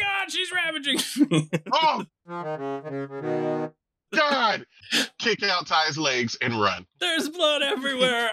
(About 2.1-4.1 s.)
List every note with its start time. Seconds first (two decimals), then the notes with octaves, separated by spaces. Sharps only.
2.28 F3
2.41 D#3
2.56 C#3
2.83 D#3
2.88 C#3
3.08 C#3
3.20 B2 D#3